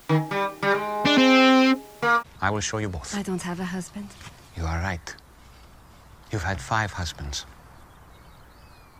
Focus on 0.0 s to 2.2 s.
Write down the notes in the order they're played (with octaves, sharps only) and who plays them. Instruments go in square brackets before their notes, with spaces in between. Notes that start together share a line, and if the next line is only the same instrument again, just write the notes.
[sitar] D#3
G3
G3
G#3
[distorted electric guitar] D4
C4
[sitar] A#3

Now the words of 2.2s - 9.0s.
I will show you both. I don't have a husband. You are right. You've had five husbands.